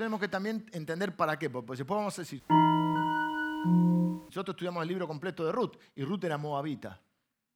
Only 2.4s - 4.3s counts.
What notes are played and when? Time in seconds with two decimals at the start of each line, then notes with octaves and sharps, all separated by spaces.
2.50 E3 D#4 B5
2.96 F#6
3.64 F3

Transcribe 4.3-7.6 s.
nosotros estudiamos el libro completo de Ruth, y Ruth era moabita